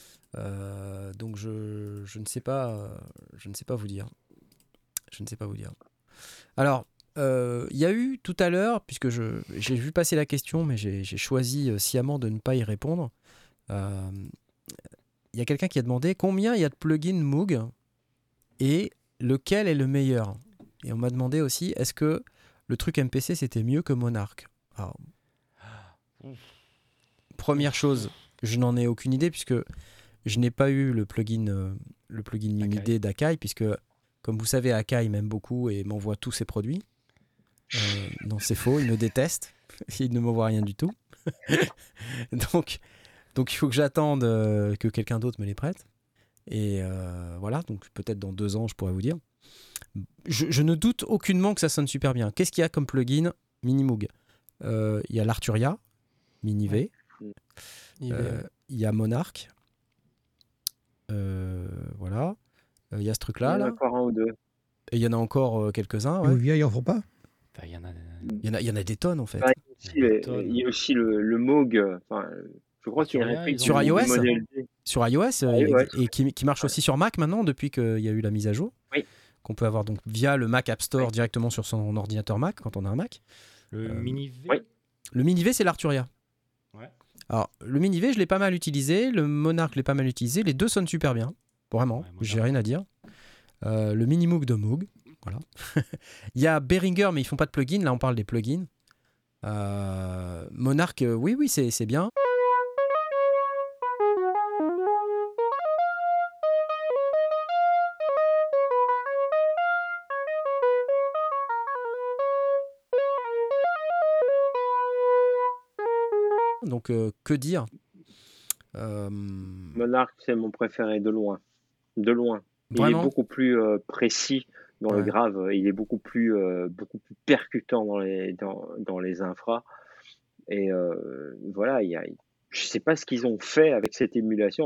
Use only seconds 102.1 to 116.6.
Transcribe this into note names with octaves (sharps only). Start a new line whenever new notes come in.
C#5
B4
C#5
C#5
D#5
C#5
B4
G#4
F#4
G#4
D#4
F4
F#4
G#4
A#4
C#5
F5
D#5
F5
D#5
D#5
B4
C#5
D#5
D#5
F5
D#5
C#5
D#5
C#5
B4
B4
C#5
D#5
F5
C#5
D#5
C#5
B4
C#5
D#5
C#5
A#4
C#5
B4
A#4
B4
C#5
B4
C#5
B4
A#4
C#5
F5
D#5
F5
D#5
B4
C#5
B4
G#4
A#4
G#4
G#4
A#4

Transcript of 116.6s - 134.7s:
Donc, que dire? Monarch, c'est mon préféré de loin. De loin. Il est beaucoup plus précis dans le grave. Il est beaucoup plus, beaucoup plus percutant dans les, dans, dans les infras. Et euh, voilà, il y a, je sais pas ce qu'ils ont fait avec cette émulation.